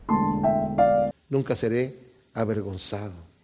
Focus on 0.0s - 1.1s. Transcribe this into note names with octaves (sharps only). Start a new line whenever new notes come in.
E1 E2 D3 A3 A5 C6
E5 G5
D5 F5